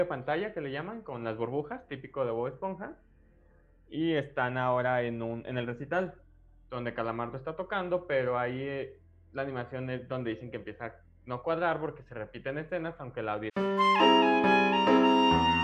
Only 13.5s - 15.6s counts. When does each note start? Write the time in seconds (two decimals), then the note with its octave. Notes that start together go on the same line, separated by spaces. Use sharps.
13.56 G3
13.78 C6
13.96 G#5
14.00 C4 E4 G#4 A#5
14.22 G#5
14.43 G3 G#5
14.73 A#5
14.87 C4 E4 G#4
15.02 A#5
15.31 E2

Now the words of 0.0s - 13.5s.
de pantalla que le llaman, con las burbujas, típico de Bob Esponja, y están ahora en, un, en el recital, donde Calamardo está tocando, pero ahí eh, la animación es donde dicen que empieza no cuadrar porque se repiten escenas, aunque el audio